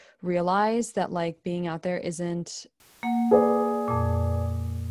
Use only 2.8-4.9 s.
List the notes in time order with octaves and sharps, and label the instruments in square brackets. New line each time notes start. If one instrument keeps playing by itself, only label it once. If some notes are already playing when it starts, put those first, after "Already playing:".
[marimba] A#3 F#5
[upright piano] G#4 B4 D5
[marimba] F2 A#2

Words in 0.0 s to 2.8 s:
realize that like being out there isn't